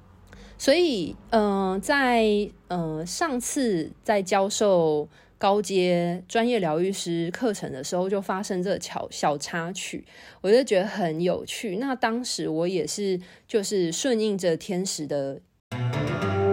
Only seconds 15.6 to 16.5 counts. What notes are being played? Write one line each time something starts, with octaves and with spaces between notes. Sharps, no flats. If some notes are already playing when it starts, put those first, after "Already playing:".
B2
D2 D3
F2 F3
G2 G3